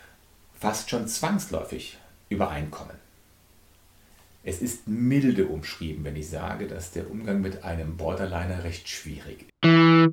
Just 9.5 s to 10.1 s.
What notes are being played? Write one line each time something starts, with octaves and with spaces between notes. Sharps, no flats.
E3